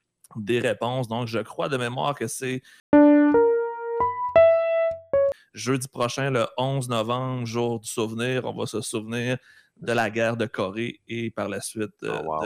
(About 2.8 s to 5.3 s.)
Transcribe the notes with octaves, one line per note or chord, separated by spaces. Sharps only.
D4
A#4
B5
E5
C#5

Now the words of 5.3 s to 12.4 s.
jeudi prochain, le 11 novembre, jour du souvenir. On va se souvenir de la guerre de Corée et par la suite euh, Oh, wow.